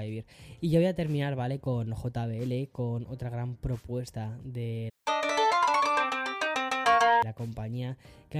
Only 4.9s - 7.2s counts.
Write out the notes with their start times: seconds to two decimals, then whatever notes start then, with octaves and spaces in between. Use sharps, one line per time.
5.07 D4 D#5
5.23 D4
5.29 E5
5.37 A4
5.52 F4 F5
5.63 D4 B5
5.74 C#6
5.82 D4 D6
5.97 C4
6.12 C4
6.26 G4
6.41 D#4
6.56 C4
6.71 C4
6.86 A#3 C#6
7.01 A#3